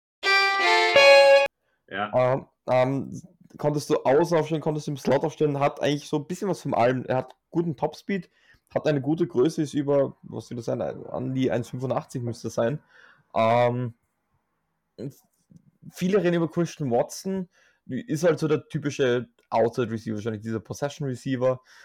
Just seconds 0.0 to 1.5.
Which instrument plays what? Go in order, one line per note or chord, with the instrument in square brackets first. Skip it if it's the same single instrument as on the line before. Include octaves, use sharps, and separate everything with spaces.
[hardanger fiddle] G4
F4 A4
[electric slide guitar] C#5 [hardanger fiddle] G#5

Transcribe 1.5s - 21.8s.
Ja. Ähm, ähm, konntest du außen aufstellen, konntest du im Slot aufstellen, hat eigentlich so ein bisschen was vom allem. Er hat guten Topspeed, hat eine gute Größe, ist über, was will das sein, an die 1,85 müsste sein. Ähm, viele reden über Christian Watson, ist halt so der typische Outside Receiver, wahrscheinlich dieser Possession Receiver.